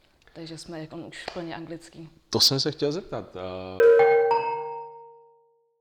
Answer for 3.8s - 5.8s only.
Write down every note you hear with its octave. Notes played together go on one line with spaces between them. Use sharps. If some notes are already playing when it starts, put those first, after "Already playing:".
Already playing: F4 A#4 C#5
G5
A#5